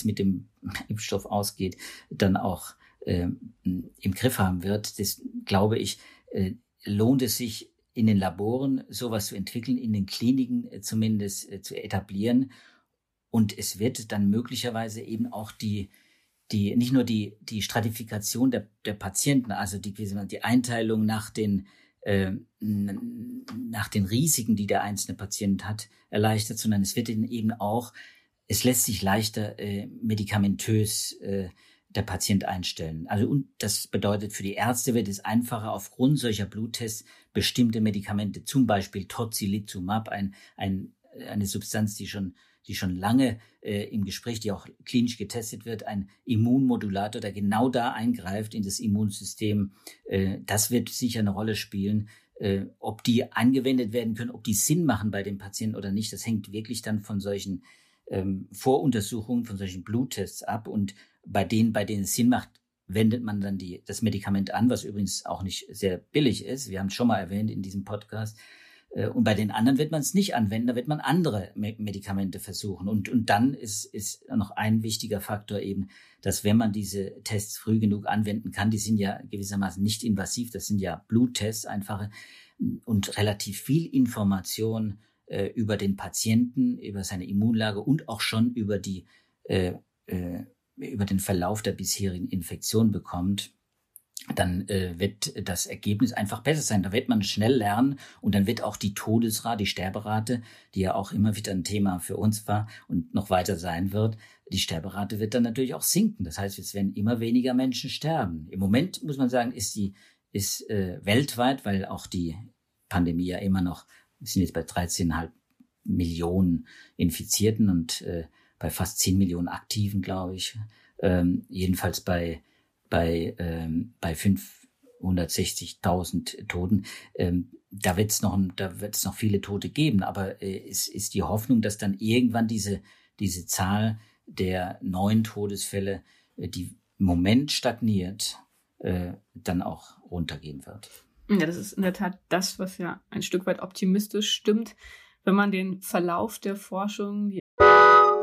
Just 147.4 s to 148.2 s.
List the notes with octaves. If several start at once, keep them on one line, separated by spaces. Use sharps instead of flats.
F#4 G#4 B4 D5 D#6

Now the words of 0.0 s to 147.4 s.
mit dem Impfstoff ausgeht, dann auch äh, im Griff haben wird. Das glaube ich, äh, lohnt es sich in den Laboren sowas zu entwickeln, in den Kliniken äh, zumindest äh, zu etablieren. Und es wird dann möglicherweise eben auch die die nicht nur die die Stratifikation der, der Patienten, also die die Einteilung nach den äh, nach den Risiken, die der einzelne Patient hat, erleichtert, sondern es wird eben auch es lässt sich leichter äh, medikamentös äh, der Patient einstellen. Also und das bedeutet für die Ärzte wird es einfacher aufgrund solcher Bluttests bestimmte Medikamente, zum Beispiel Tocilizumab, ein, ein eine Substanz, die schon die schon lange äh, im Gespräch, die auch klinisch getestet wird, ein Immunmodulator, der genau da eingreift in das Immunsystem. Äh, das wird sicher eine Rolle spielen. Äh, ob die angewendet werden können, ob die Sinn machen bei den Patienten oder nicht, das hängt wirklich dann von solchen ähm, Voruntersuchungen, von solchen Bluttests ab. Und bei denen, bei denen es Sinn macht, wendet man dann die, das Medikament an, was übrigens auch nicht sehr billig ist. Wir haben es schon mal erwähnt in diesem Podcast. Äh, und bei den anderen wird man es nicht anwenden, da wird man andere Medikamente versuchen. Und, und dann ist, ist noch ein wichtiger Faktor eben, dass wenn man diese Tests früh genug anwenden kann, die sind ja gewissermaßen nicht invasiv, das sind ja Bluttests einfache und relativ viel Information äh, über den Patienten, über seine Immunlage und auch schon über die äh, äh, über den Verlauf der bisherigen Infektion bekommt dann äh, wird das Ergebnis einfach besser sein. Da wird man schnell lernen und dann wird auch die Todesrate, die Sterberate, die ja auch immer wieder ein Thema für uns war und noch weiter sein wird, die Sterberate wird dann natürlich auch sinken. Das heißt, es werden immer weniger Menschen sterben. Im Moment muss man sagen, ist die ist äh, weltweit, weil auch die Pandemie ja immer noch, wir sind jetzt bei 13,5 Millionen Infizierten und äh, bei fast 10 Millionen Aktiven, glaube ich. Ähm, jedenfalls bei bei, ähm, bei 560.000 Toten. Ähm, da wird es noch, noch viele Tote geben, aber äh, es ist die Hoffnung, dass dann irgendwann diese, diese Zahl der neuen Todesfälle, äh, die im Moment stagniert, äh, dann auch runtergehen wird. Ja, das ist in der Tat das, was ja ein Stück weit optimistisch stimmt. Wenn man den Verlauf der Forschung, die